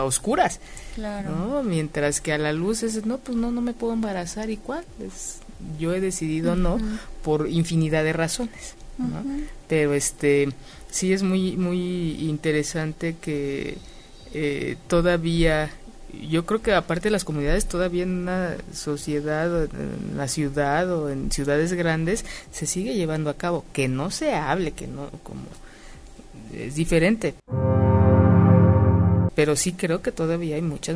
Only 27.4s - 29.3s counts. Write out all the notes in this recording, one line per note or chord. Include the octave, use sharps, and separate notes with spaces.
F2 G#2 C3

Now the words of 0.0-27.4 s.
a oscuras. Claro. Mientras que a la luz es, no, pues no, no me puedo embarazar y cuál. Es, yo he decidido no por infinidad de razones. Pero este sí es muy muy interesante que eh, todavía yo creo que aparte de las comunidades todavía en una sociedad en la ciudad o en ciudades grandes se sigue llevando a cabo. Que no se hable que no como es diferente